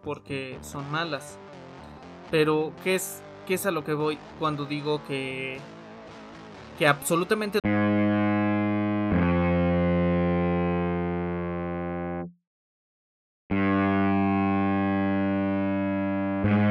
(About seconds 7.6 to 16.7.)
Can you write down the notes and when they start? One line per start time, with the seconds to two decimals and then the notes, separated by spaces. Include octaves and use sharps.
7.65 G#2
9.12 F2
13.51 G2
16.44 G#2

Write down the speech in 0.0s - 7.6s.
porque son malas. Pero, ¿qué es, qué es a lo que voy cuando digo que, que absolutamente